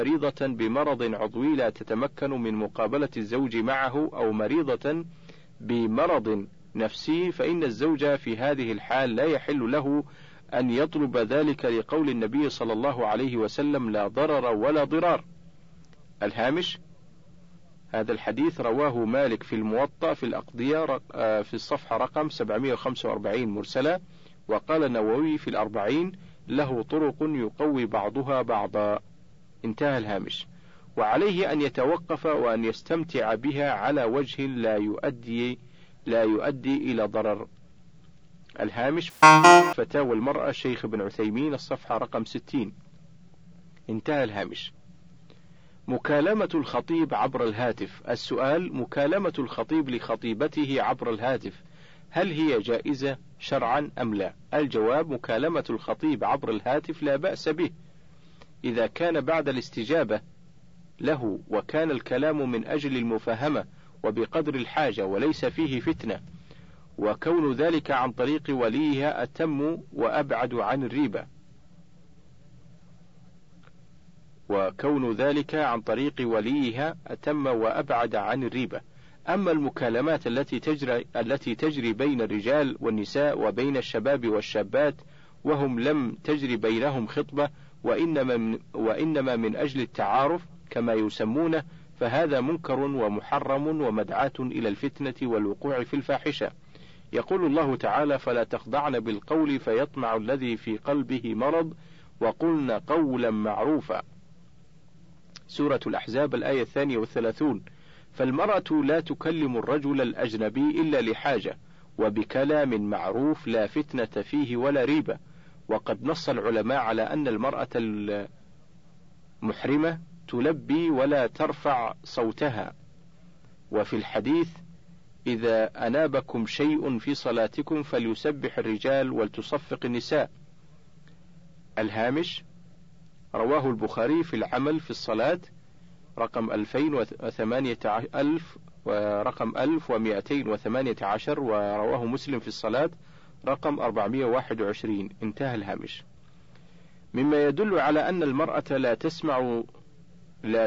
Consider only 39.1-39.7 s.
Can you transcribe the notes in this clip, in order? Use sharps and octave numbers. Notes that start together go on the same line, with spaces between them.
D#3
F3